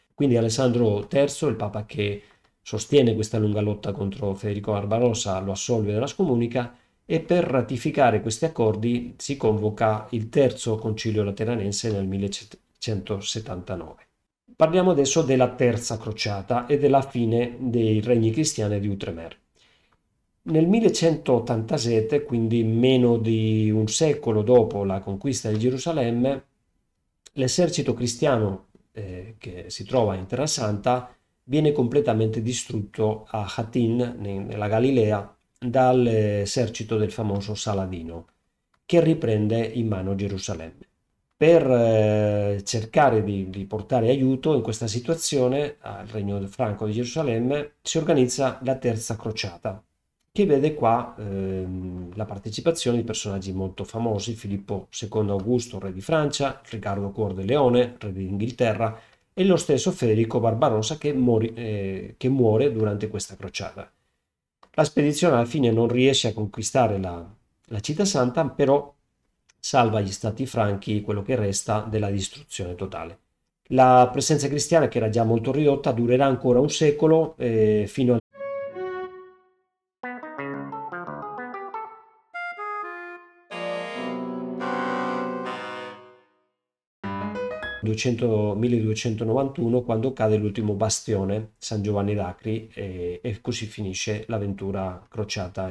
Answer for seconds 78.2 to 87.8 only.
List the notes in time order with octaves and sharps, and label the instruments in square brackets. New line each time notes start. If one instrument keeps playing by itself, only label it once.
[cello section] C#5
F#4
[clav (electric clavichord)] B3
D#4
C#3
C#2
A4
F3
D2
G#4
B3
G4
A4
[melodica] F5
G#4
F4
[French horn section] F3 D5 [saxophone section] G#3 A#3
[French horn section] C3 F#3 B3 [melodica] E4
[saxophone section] G2 C#3 [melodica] G4 C5 F#5
[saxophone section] G#2 B2
[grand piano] G2
G#3
B4
D#5
G#6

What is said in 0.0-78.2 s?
Quindi Alessandro III, il papa che sostiene questa lunga lotta contro Federico Barbarossa, lo assolve dalla scomunica e per ratificare questi accordi si convoca il terzo concilio lateranense nel 1179. Parliamo adesso della terza crociata e della fine dei regni cristiani di Outremer. Nel 1187, quindi meno di un secolo dopo la conquista di Gerusalemme, l'esercito cristiano eh, che si trova in Terra Santa viene completamente distrutto a Hatin, nella Galilea, dall'esercito del famoso Saladino, che riprende in mano Gerusalemme. Per eh, cercare di, di, portare aiuto in questa situazione al regno franco di Gerusalemme si organizza la terza crociata, che vede qua ehm, la partecipazione di personaggi molto famosi, Filippo II Augusto, re di Francia, Riccardo Cuor de Leone, re d'Inghilterra, e lo stesso Federico Barbarossa che, mori, eh, che muore durante questa crociata. La spedizione alla fine non riesce a conquistare la, la città santa, però salva gli stati franchi, quello che resta, della distruzione totale. La presenza cristiana, che era già molto ridotta, durerà ancora un secolo, eh, fino al